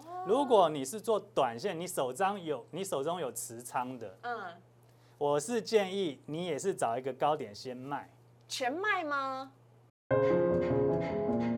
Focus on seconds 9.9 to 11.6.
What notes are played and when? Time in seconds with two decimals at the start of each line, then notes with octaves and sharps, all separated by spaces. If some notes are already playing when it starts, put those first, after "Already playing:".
10.11 C#3 C5
10.30 F3
10.50 E2
10.70 C#3
10.89 E3
11.09 G#3
11.28 A#2